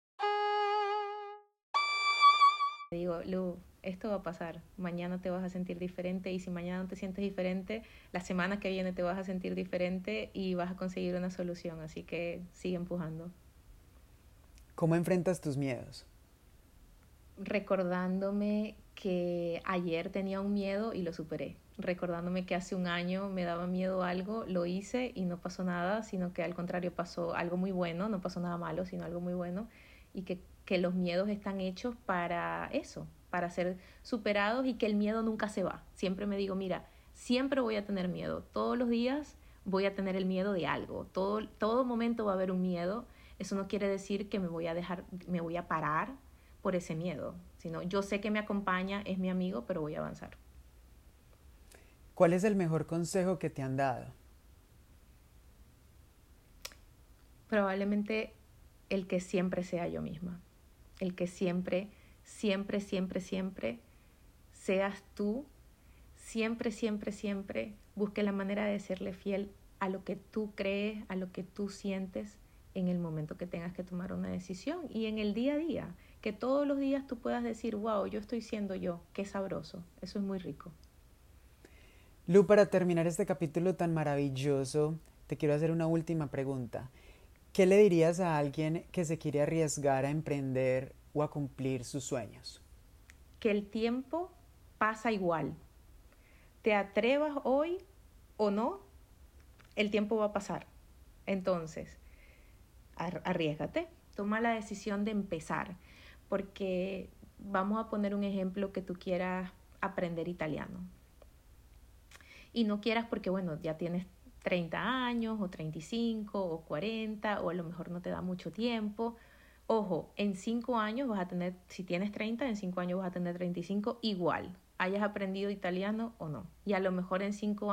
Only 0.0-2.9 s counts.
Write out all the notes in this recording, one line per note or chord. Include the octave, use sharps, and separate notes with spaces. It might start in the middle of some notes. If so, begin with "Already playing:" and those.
G#4
D6